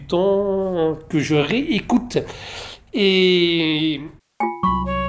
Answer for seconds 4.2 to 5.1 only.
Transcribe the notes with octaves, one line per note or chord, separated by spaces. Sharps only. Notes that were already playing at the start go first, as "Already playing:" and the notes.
F4 G#5
C2 F#3 B5 C#6
C#5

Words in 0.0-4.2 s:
temps que je réécoute. Et